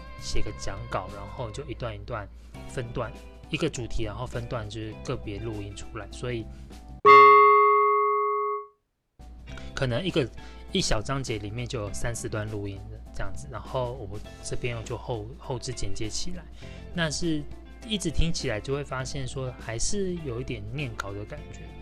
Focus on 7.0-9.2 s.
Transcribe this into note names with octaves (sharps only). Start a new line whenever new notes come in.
G#4 C#6 D#6 C7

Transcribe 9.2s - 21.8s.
可能一个一小章节里面就有三四段录音的。这样子，然后我这边我就后后置剪接起来，那是一直听起来就会发现说还是有一点念稿的感觉，